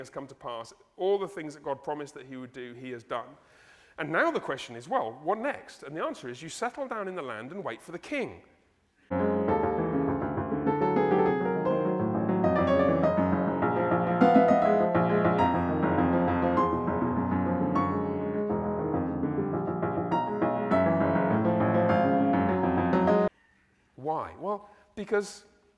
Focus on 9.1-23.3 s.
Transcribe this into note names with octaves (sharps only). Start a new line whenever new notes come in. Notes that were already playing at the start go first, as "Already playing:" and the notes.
Already playing: F#2 C4
G#3
G#3
D#2 A4
D#2
E3
C#3
D2
D2
D2
D3
D3 A4
F#3 A4
B3 G#4
F#3 G4
A4
C3 G#4
F#3 A#4
D#3
C5
D#3
F#3
A2
A1
F#3
F2 D#5
F2 D5
C#5
C#3
D5
E3
F#1 D#5
F#2
F#1
F#1
A#1
F3
A#1
F3
B3 F5
B3 E5
B3 D#5
G#3 E5
F3
A#1
G#3
A#1
F2 A#5
F2
D#3
F#1
F2
F3
F2
F3
E2 C6
B2
F#1
B2
F#2
F#2
F3
D3
F#2 C#6
G#3
G#3
G#3
G#3
E1
G#3
D#3
F2
D3
D3
G3
A#1
A#1
A#1
A#1
B1 A#5
G#3
B1
G#3
F#2 E5
E3
F#1
F#1
A2
F3
A1
F3
G#1 F5
C#3
C#3
F#2
F#3
F2
F2
F#3
G#3 D#5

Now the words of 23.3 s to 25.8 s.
Why? Well, because